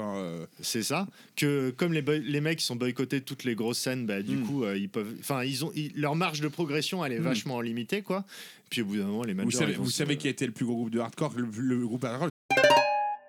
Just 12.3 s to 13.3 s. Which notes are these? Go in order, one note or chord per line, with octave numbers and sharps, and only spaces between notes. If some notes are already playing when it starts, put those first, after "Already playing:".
G5
C5
D5
A#5
G#5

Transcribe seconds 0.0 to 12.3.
hein, euh. c'est ça que comme les les mecs sont boycottés de toutes les grosses scènes bah, du Mm. coup euh, ils peuvent enfin ils ont ils- leur marge de progression elle est Mm. vachement limitée quoi puis au bout d'un moment les majors Vous savez, vous qui a été le plus gros groupe de hardcore, le, le groupe hardcore